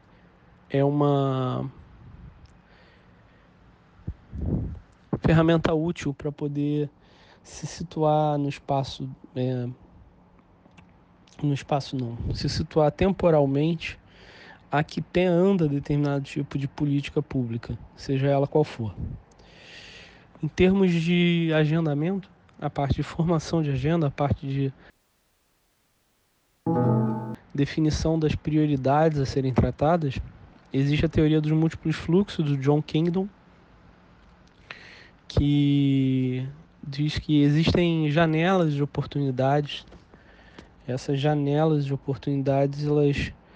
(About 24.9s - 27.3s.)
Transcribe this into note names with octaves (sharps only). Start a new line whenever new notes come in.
E3
B2
A3